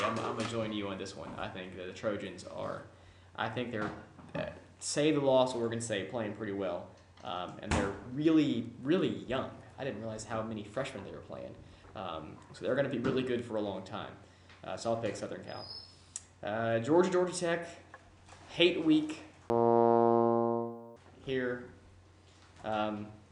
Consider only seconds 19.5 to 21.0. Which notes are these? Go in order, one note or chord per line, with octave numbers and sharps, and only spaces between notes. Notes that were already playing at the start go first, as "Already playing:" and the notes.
Already playing: A#2